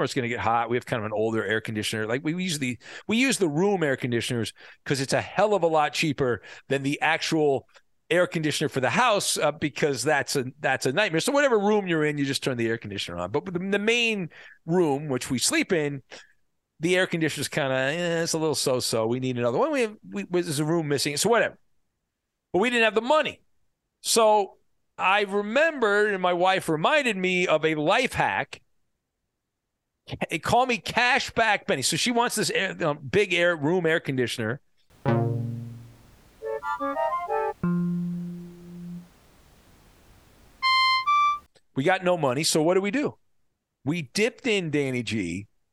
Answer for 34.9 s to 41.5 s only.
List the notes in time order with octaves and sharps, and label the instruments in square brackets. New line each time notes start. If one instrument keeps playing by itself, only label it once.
[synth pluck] A#2 C#3
[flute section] A4 C#5 D5
A5 B5 D6 F6
C#4 D6
D#5 E5 G5 A#5
F5 C6
G4 A4 D5 G#5
[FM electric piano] F3
[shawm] C6
D6